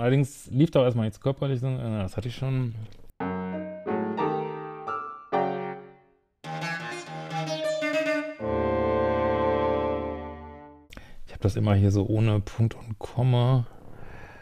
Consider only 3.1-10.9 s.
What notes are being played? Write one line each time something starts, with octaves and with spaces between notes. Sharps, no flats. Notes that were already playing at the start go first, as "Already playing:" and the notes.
F#2
D#4
A2 F#3 G#3
D#3 A3 G4 A5 A#5
D6 E6 F6
C#3 F#3 D5 G5 A#5
D#2
E3
A#2
F4
D#2
D#3
D#4
D5
D4
D#4
D4
D#2 A2 D3 C5